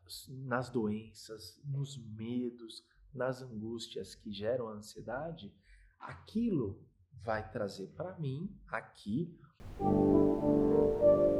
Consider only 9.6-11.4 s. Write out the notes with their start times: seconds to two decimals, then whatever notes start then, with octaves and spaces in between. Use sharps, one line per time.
9.80 G1 G2 D3 A3 G4
10.10 E4
10.40 G1 G2 D3 A3 D4
10.71 A#4
11.00 G1 G2 F3 D5